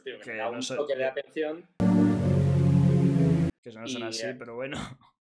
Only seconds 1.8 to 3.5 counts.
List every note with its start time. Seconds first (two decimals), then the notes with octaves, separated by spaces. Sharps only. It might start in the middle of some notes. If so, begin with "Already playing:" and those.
Already playing: A2 F#3 A#3 D4
2.09 F#2 C#3 F3
3.04 F2 C#3 E3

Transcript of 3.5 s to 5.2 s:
Que eso no son así, eh, pero bueno.